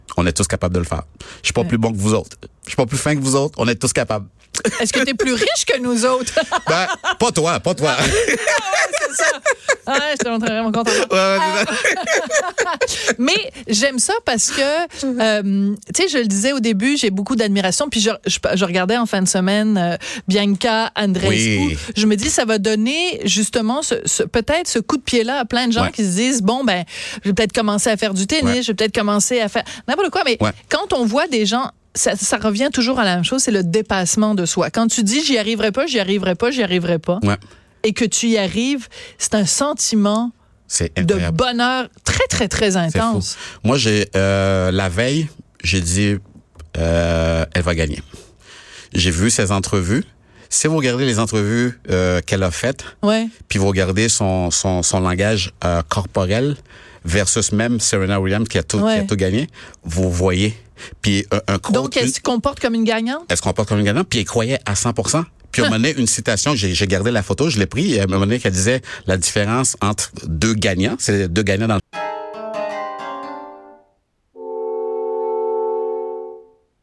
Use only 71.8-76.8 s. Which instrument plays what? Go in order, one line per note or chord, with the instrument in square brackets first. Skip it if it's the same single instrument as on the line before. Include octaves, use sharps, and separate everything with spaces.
[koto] D#4 G#4 A4 B4 G#5
A3
G#3 D4 D5 D#5
G4 B4 C5
A#3 C#4 C5 F5
D4
[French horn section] C4 F#4 A4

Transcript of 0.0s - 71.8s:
On est tous capables de le faire. Je suis pas plus bon que vous autres. Je suis pas plus fin que vous autres. On est tous capables. Est-ce que tu es plus riche que nous autres? Ben, pas toi, pas toi. ça. Ah, j'étais vraiment contente. Ouais, ouais, c'est ça. Mais j'aime ça parce que, euh, tu sais, je le disais au début, j'ai beaucoup d'admiration. Puis je, je, je regardais en fin de semaine euh, Bianca Andreescu. Oui. Je me dis, ça va donner justement ce, ce- peut-être ce coup de pied-là à plein de gens Ouais. qui se disent, bon, ben, je vais peut-être commencer à faire du tennis, Ouais. je vais peut-être commencer à faire n'importe quoi. Mais Ouais. quand on voit des gens ça, ça revient toujours à la même chose, c'est le dépassement de soi. Quand tu dis j'y arriverai pas, j'y arriverai pas, j'y arriverai pas, Ouais. Et que tu y arrives, c'est un sentiment de bonheur très, très, très intense. Moi, j'ai euh, la veille, j'ai dit, euh, elle va gagner. J'ai vu ses entrevues. Si vous regardez les entrevues euh, qu'elle a faites, Ouais. puis vous regardez son, son, son langage euh, corporel versus même Serena Williams qui a tout, Ouais. qui a tout gagné, vous voyez. Puis un, un quote, Donc, elle se comporte comme une gagnante? elle se comporte comme une gagnante, puis elle croyait à 100 Puis on m'a donné une citation, j'ai gardé la photo, je l'ai pris, et à un moment donné qu'elle disait la différence entre deux gagnants, c'est deux gagnants dans le